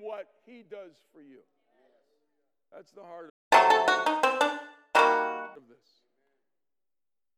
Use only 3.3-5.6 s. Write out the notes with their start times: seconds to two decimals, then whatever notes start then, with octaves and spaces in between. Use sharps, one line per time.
3.52 C3 F#3 A3 A4
3.70 A4
3.88 F#4
4.06 D#4
4.23 C4
4.41 D4
4.95 D#3 G3 A#3 F#4